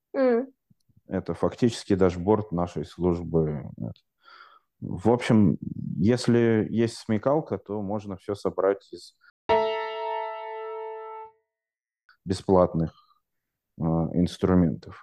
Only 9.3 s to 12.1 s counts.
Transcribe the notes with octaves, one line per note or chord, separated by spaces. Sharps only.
A4 E5 A#5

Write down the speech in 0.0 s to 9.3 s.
Mm. Это фактически дашборд нашей службы. В общем, если есть смекалка, то можно все собрать из